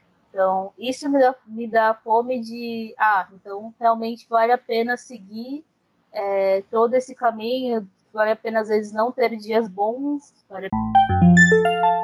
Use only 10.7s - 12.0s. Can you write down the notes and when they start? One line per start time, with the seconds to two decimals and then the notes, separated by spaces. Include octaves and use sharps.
10.72 A1
10.95 G5
11.09 F#2
11.22 F3
11.37 A6
11.52 A4
11.65 F5
11.83 A5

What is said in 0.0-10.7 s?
Então, isso me dá, me dá fome de, ah, então realmente vale a pena seguir é, todo esse caminho, vale a pena às vezes não ter dias bons, vale a